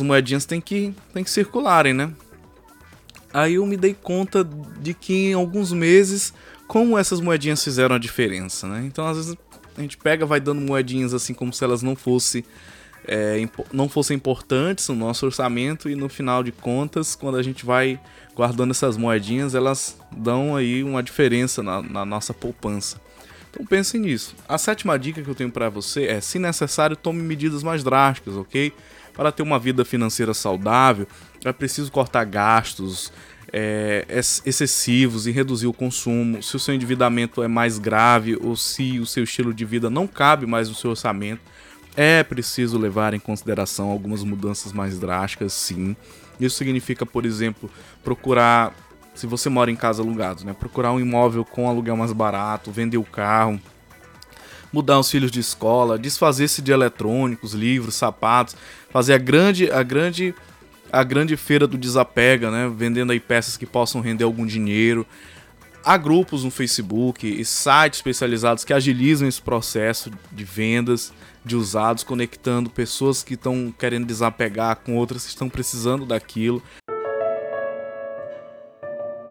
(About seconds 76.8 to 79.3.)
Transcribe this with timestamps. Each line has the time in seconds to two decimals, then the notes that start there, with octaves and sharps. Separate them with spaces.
76.88 A4
77.05 C#5
77.21 E5
77.36 D5
77.53 C#5
78.18 D5
78.83 D5
78.99 D5